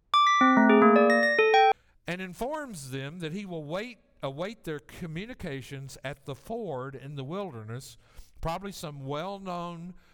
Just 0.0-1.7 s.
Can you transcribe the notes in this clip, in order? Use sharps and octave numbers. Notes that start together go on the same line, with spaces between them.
D6
B6
C4
A3
G#4
A#3
D5
A#6
A#6
A4
G5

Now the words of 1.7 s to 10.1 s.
and informs them that he will wait await their communications at the ford in the wilderness, probably some well known